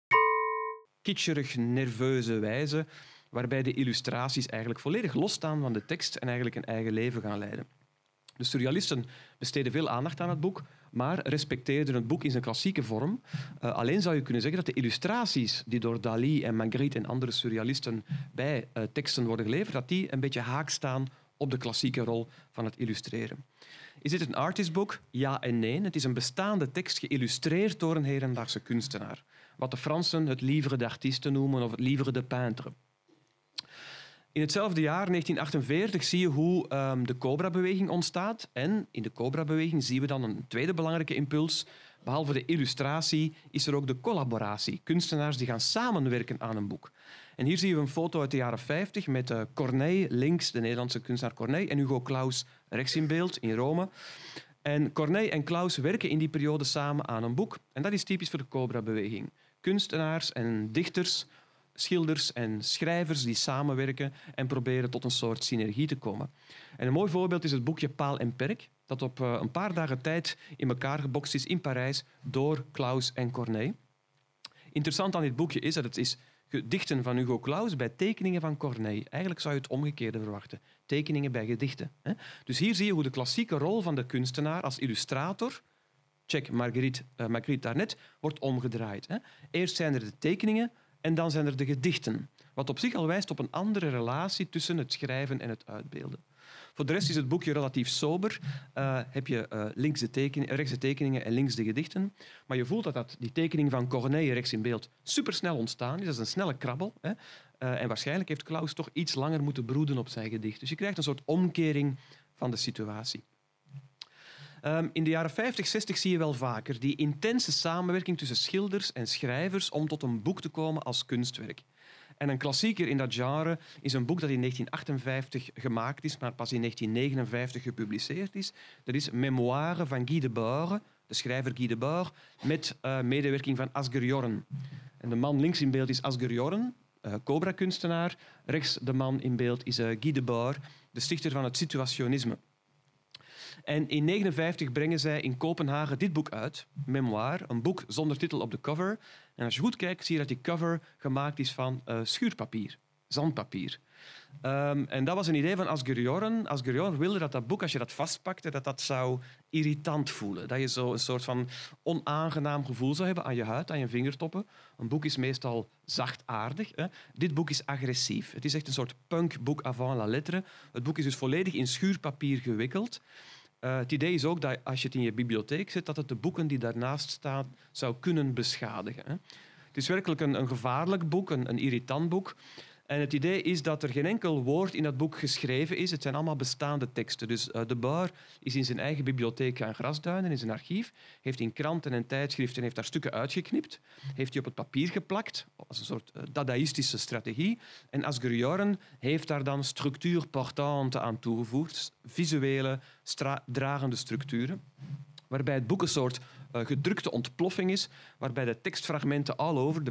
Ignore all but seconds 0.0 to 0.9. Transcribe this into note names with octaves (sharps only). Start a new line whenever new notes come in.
A4 B5 C6 A#6 C#7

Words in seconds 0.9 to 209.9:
kitscherig, nerveuze wijze, waarbij de illustraties eigenlijk volledig losstaan van de tekst en eigenlijk een eigen leven gaan leiden. De surrealisten besteden veel aandacht aan het boek, maar respecteerden het boek in zijn klassieke vorm. Uh, alleen zou je kunnen zeggen dat de illustraties die door Dali en Magritte en andere surrealisten bij uh, teksten worden geleverd, dat die een beetje haak staan op de klassieke rol van het illustreren. Is dit een artistboek? Ja en nee. Het is een bestaande tekst geïllustreerd door een hedendaagse kunstenaar. Wat de Fransen het livre d'artiste noemen of het livre de peintre. In hetzelfde jaar, 1948, zie je hoe um, de Cobra-beweging ontstaat. En in de Cobra-beweging zien we dan een tweede belangrijke impuls. Behalve de illustratie is er ook de collaboratie. Kunstenaars die gaan samenwerken aan een boek. En hier zien we een foto uit de jaren 50 met uh, Corneille links, de Nederlandse kunstenaar Corneille, en Hugo Claus rechts in beeld in Rome. En Corneille en Claus werken in die periode samen aan een boek. En dat is typisch voor de Cobra-beweging. Kunstenaars en dichters schilders en schrijvers die samenwerken en proberen tot een soort synergie te komen. En een mooi voorbeeld is het boekje Paal en Perk, dat op eh, een paar dagen tijd in elkaar gebokst is in Parijs door Klaus en Corneille. Interessant aan dit boekje is dat het is gedichten van Hugo Claus bij tekeningen van Corneille. Eigenlijk zou je het omgekeerde verwachten. Tekeningen bij gedichten. Dus hier zie je hoe de klassieke rol van de kunstenaar als illustrator, check Marguerite, uh, Marguerite daarnet, wordt omgedraaid. Eerst zijn er de tekeningen, en dan zijn er de gedichten, wat op zich al wijst op een andere relatie tussen het schrijven en het uitbeelden. Voor de rest is het boekje relatief sober. Uh, heb je uh, links de tekening, rechts de tekeningen en links de gedichten. Maar je voelt dat, dat die tekening van Corneille rechts in beeld supersnel ontstaan is. Dat is een snelle krabbel. Hè. Uh, en waarschijnlijk heeft Klaus toch iets langer moeten broeden op zijn gedicht. Dus je krijgt een soort omkering van de situatie. Um, in de jaren 50, 60 zie je wel vaker die intense samenwerking tussen schilders en schrijvers om tot een boek te komen als kunstwerk. En een klassieker in dat genre is een boek dat in 1958 gemaakt is, maar pas in 1959 gepubliceerd is. Dat is Memoire van Guy Debord, de schrijver Guy Debord, met uh, medewerking van Asger Jorn. En de man links in beeld is Asger Jorn, uh, Cobra-kunstenaar. Rechts de man in beeld is uh, Guy Debord, de stichter van het situationisme. En in 1959 brengen zij in Kopenhagen dit boek uit, Memoir, een boek zonder titel op de cover. En als je goed kijkt, zie je dat die cover gemaakt is van uh, schuurpapier, zandpapier. Um, en dat was een idee van Asger Jorn. Asger Jorn wilde dat dat boek, als je dat vastpakte, dat dat zou irritant voelen. Dat je zo een soort van onaangenaam gevoel zou hebben aan je huid, aan je vingertoppen. Een boek is meestal zachtaardig. Hè. Dit boek is agressief. Het is echt een soort punkboek avant la lettre. Het boek is dus volledig in schuurpapier gewikkeld. Uh, het idee is ook dat als je het in je bibliotheek zet, dat het de boeken die daarnaast staan zou kunnen beschadigen. Hè. Het is werkelijk een, een gevaarlijk boek, een, irritant boek. En het idee is dat er geen enkel woord in dat boek geschreven is. Het zijn allemaal bestaande teksten. Dus uh, de Bar is in zijn eigen bibliotheek gaan grasduinen, in zijn archief. Heeft in kranten en tijdschriften heeft daar stukken uitgeknipt. Heeft die op het papier geplakt, als een soort uh, dadaïstische strategie. En Asger Jorn heeft daar dan structuur portante aan toegevoegd. Visuele, dragende structuren waarbij het boek een soort uh, gedrukte ontploffing is, waarbij de tekstfragmenten all over the